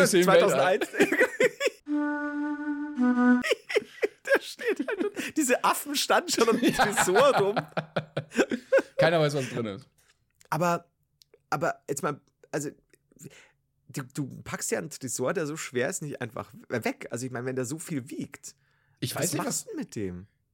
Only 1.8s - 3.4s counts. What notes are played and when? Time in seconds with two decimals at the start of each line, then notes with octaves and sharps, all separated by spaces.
1.88 D4
2.97 B3
3.15 B3